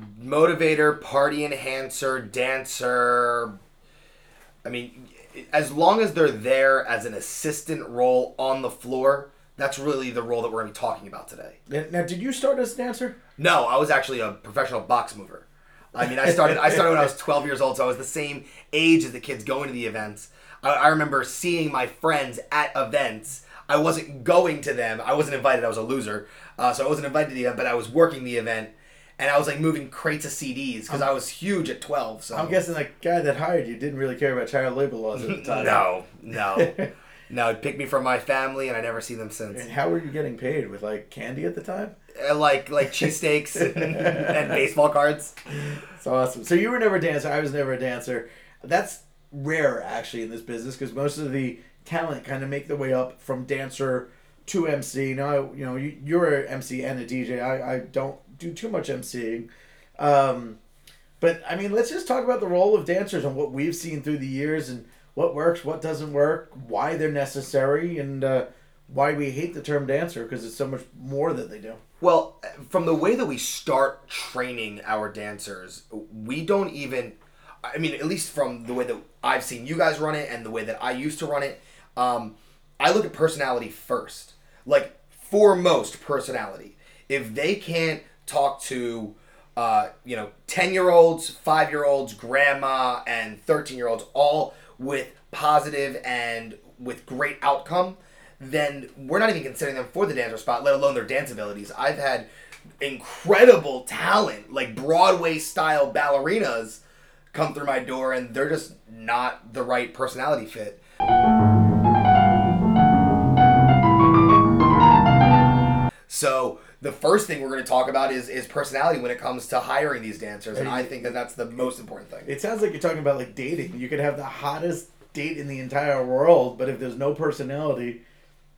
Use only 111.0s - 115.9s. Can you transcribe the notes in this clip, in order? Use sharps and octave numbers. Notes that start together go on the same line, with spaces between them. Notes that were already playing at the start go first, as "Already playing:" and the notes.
Already playing: G5 G#5
A#2 F#5
A3
G#2
F3
G#2
A#2 G#5
G5
G3
F#5
G3 F5
A#2
F3
A3
D3 F#5
F#2
G#3
C2
B2 F#5
C2
G3 F5
A2 B5
E3 C#6
A2 D6
G#3 C#6
D#2
D#3 C6
B5
D#2
A#5
G3 A5
C2 F5
B2 G5
A5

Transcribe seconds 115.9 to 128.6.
So the first thing we're going to talk about is is personality when it comes to hiring these dancers, and I think that that's the most important thing. It sounds like you're talking about like dating. You could have the hottest date in the entire world, but if there's no personality,